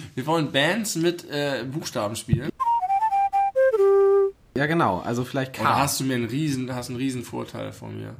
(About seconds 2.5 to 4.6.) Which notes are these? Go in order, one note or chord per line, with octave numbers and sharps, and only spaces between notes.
C6
A#5
F#5
G5
A5
G5
G5
C5
A4
G4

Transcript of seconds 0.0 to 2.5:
Wir wollen Bands mit äh, Buchstaben spielen.